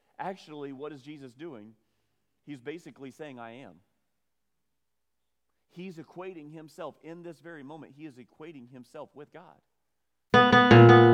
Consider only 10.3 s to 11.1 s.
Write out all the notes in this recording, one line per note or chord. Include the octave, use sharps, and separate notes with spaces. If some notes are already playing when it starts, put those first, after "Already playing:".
B3
B3
A#2
B3